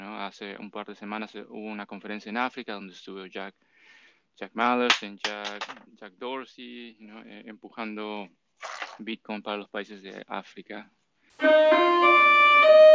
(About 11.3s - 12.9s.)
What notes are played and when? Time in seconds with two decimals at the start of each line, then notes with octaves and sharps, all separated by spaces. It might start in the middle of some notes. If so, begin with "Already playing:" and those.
11.40 D#4
11.71 F4
12.02 D5
12.63 D#5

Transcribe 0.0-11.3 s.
¿no? Hace un par de semanas hubo una conferencia en África donde estuvo Jack, Jack Mallers Jack, Jack Dorsey eh, empujando Bitcoin para los países de África,